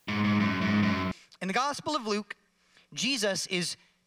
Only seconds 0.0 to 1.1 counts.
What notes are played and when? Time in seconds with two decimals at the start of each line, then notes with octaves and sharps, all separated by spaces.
0.08 G#2
0.24 G#2
0.40 F#2
0.61 G#2
0.82 F#2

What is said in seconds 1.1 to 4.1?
in the Gospel of Luke, Jesus is